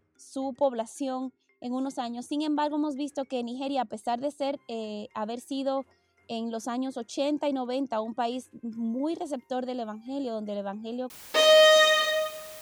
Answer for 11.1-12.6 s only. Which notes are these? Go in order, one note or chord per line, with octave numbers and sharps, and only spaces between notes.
D#5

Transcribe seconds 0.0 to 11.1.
su población en unos años. Sin embargo, hemos visto que Nigeria, a pesar de ser, eh, haber sido en los años 80 y 90 un país muy receptor del Evangelio, donde el Evangelio